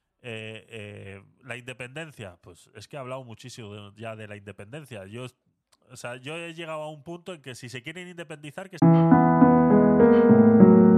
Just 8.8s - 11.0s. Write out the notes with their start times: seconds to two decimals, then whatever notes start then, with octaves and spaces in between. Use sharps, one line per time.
8.82 E3
9.11 B3
9.41 B3
9.70 G#3
10.00 A#3
10.29 A2
10.60 F#3